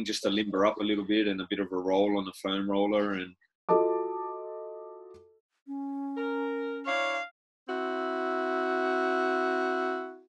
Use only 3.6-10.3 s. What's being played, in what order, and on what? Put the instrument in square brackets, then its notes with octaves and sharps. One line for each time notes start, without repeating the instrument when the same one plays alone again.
[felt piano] F4 F#4 A4 D#5 A5 D6
[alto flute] C#4
[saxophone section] A#4
[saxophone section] D4 E4 C#5 [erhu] F5
[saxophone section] C4 E4 F#4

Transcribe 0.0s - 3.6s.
just to limber up a little bit, and a bit of a roll on the foam roller, and